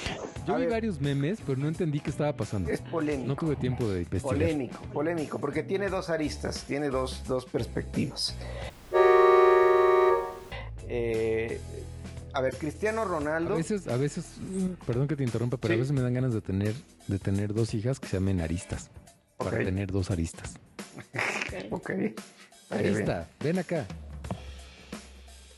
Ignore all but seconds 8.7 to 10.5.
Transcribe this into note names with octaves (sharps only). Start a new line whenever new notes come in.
F#4 G4 A#4 C#5 D#5